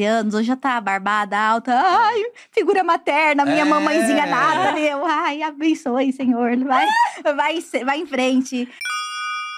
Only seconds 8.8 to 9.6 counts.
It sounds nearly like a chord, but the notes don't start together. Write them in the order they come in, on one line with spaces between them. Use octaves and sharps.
D7 F#6 D#6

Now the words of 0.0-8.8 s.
anos, hoje já tá barbada, alta. Ai, figura materna, minha É. mamãezinha Nathalie. Eu, ai, abençoe, Senhor. Vai, vai, vai em frente.